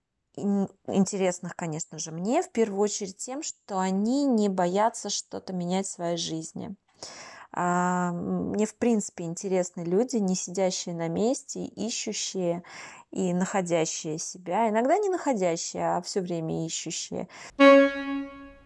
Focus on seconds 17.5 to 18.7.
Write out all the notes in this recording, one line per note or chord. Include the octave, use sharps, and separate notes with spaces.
C#4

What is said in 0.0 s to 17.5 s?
интересных, конечно же, мне, в первую очередь тем, что они не боятся что-то менять в своей жизни. А, мне, в принципе, интересны люди, не сидящие на месте, ищущие и находящие себя. Иногда не находящие, а все время ищущие,